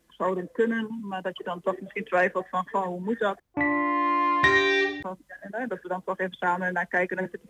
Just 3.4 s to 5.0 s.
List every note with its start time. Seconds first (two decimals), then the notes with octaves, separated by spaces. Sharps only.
3.57 D4 F4 B6
4.44 G4 A#6